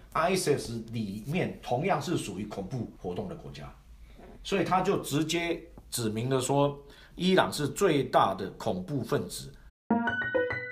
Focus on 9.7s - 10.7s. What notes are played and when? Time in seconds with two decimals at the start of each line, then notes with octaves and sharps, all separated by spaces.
9.90 A#3
10.07 F#6
10.22 A#6
10.35 B4
10.50 B6